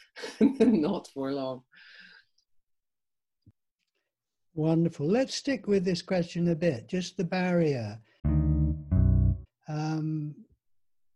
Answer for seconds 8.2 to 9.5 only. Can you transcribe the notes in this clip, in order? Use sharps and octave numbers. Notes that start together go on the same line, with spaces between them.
D2 D#3
B1 F#2